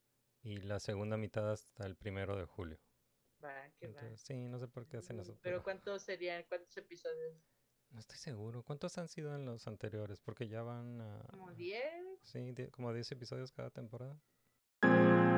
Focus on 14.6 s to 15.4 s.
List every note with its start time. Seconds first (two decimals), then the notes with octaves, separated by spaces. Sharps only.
14.83 A#2 F3 G#3 C4 G#6